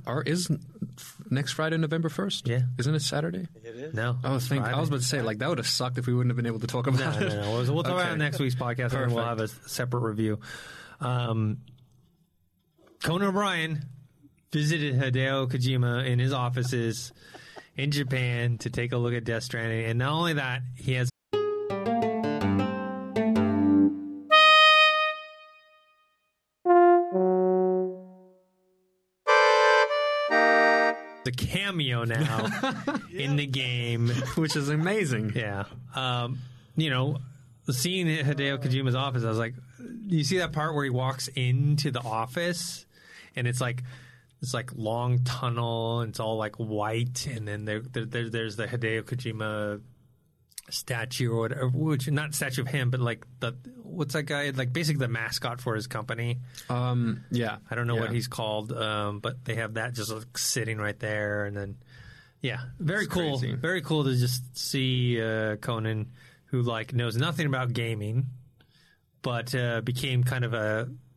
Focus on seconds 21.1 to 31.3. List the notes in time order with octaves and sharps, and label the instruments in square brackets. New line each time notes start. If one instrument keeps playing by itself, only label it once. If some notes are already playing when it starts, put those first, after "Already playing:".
[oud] G#4
G3
A#3
A3
D3
G2
C4
A3
G2
[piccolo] D#5
[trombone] F4
F#3
[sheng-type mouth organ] A4 B4 C5 D5 D6 G6
D5
A#3 D#4 G4 A#5